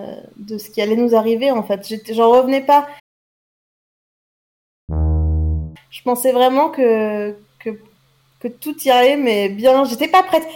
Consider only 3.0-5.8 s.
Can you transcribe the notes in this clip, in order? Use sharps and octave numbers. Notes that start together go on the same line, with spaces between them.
D#2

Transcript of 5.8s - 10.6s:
Je pensais vraiment que que tout irait, mais bien, j'étais pas prête.